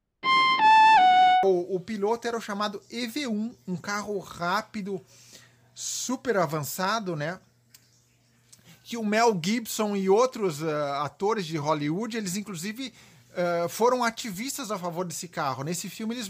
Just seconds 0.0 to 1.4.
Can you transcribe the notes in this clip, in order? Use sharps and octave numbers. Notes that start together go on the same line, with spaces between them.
C6
A5
F#5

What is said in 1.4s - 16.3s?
o, o piloto era o chamado EV1, um carro rápido, super avançado, né? Que o Mel Gibson e outros uh, atores de Hollywood, eles inclusive uh, foram ativistas a favor desse carro. Nesse filme eles